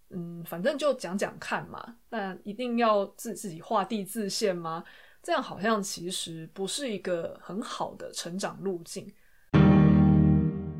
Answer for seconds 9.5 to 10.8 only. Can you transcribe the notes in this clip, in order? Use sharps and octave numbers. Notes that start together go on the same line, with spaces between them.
E2 D#3 G3 A#3